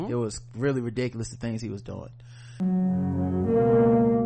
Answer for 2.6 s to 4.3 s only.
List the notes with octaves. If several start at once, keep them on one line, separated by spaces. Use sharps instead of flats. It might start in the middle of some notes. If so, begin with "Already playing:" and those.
Already playing: F#3
F#2 C#3
F#3
C#2 B2 A#3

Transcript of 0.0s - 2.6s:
It was really ridiculous the things he was doing.